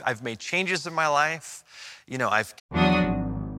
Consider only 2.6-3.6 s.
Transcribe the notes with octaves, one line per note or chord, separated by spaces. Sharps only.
E2 F3 F#3 D4 F#4 D#6
G#1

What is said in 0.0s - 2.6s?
I've made changes in my life. You know, I've,